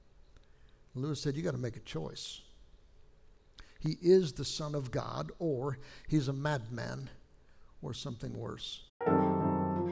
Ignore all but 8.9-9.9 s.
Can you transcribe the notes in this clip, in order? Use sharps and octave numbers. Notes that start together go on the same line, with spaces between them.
A#4
F#2 D#3 G3 C4 D#4 A4
F#2 D#3 G3 C4 D#4
F3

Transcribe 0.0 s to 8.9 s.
Lewis said, You got to make a choice. He is the Son of God, or he's a madman, or something worse.